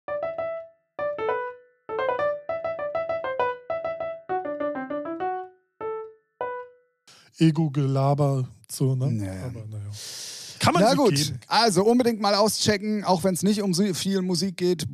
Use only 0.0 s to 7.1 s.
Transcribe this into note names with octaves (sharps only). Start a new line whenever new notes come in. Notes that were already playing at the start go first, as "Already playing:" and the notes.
D5
E5
E5
D5
A4
B4
A4
C5
B4
D5
E5
E5
D5
E5
E5
C5
B4
E5
E5
E5
F#4
D4
D4
C4
D4
E4
F#4
A4
B4